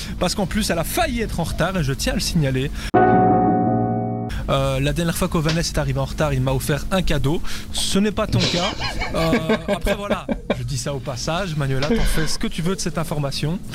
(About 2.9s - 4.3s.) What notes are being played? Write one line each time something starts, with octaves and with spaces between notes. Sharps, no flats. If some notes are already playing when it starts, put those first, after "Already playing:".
A#1 F#4
F#3
A#1
A#1
A#1